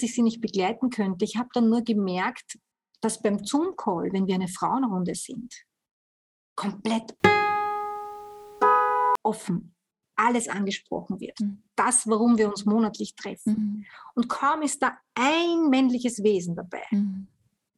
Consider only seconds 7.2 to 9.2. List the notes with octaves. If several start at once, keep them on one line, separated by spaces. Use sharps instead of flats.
G#4
G#4 B4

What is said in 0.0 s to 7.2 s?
ich sie nicht begleiten könnte. Ich habe dann nur gemerkt, dass beim Zoom-Call, wenn wir eine Frauenrunde sind, komplett